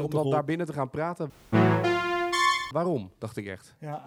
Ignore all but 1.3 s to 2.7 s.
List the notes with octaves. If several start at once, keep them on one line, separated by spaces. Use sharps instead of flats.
A2 E3 F#3
F4
C6 C#6 A6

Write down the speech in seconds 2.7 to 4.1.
Waarom? Dacht ik echt. Ja,